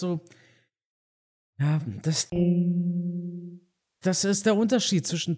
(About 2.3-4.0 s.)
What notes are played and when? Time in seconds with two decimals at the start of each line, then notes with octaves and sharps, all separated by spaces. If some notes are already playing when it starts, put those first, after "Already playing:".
2.32 F3 F#3